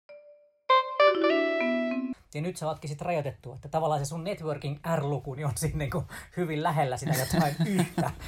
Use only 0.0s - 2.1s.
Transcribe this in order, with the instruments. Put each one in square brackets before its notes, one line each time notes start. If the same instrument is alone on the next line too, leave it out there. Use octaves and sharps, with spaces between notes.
[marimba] D5
[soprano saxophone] C5 [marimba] D5
[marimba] G4 [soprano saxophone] D5
[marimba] F#4
E4
[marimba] F#4 [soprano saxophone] D5
[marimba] D4 [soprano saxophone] E5
[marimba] B3
C4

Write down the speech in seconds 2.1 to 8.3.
Ja nyt sä ootkin sitten rajoitettu, että tavallaan se sun networking R-luku niin on siinä niin kuin hyvin lähellä sitä jotain yhtä,